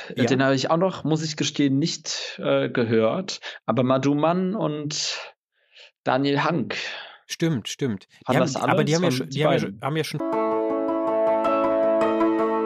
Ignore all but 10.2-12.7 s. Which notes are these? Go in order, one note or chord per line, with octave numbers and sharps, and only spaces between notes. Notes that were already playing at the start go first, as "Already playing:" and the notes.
Already playing: C#4 E4
A3
A3
C#4
E4
A3
A3
C#4 E5
E4
A3
A3 D#5
E4
A3